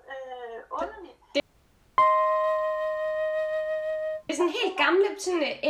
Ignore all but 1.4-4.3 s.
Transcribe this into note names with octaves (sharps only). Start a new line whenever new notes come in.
D#5 C6